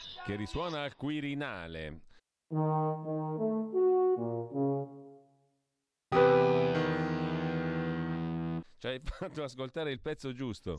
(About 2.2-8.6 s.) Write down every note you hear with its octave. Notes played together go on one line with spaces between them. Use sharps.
D#3
D#3
A3
F#4
A#2
C#3
E2 C3 G4 B4 D#6
D#3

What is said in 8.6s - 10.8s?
Ci hai fatto ascoltare il pezzo giusto.